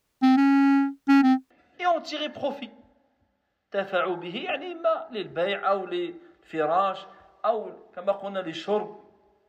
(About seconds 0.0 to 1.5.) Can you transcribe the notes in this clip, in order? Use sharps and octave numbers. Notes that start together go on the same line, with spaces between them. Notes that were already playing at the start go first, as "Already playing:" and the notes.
C4
C#4
C#4
C4